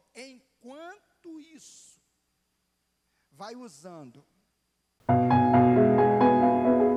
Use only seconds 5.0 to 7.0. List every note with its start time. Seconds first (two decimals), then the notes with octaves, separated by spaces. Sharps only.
5.09 B2 F5
5.30 B2 G#5
5.53 B2 F5
5.76 G#3 E5
5.98 G#3 G#5
6.20 B3 G#5
6.42 B3 F5
6.65 B3 E5
6.80 G#4